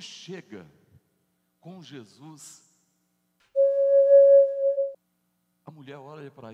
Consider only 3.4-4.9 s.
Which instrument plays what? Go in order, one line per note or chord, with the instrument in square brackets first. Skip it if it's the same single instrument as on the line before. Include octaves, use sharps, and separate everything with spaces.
[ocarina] C#5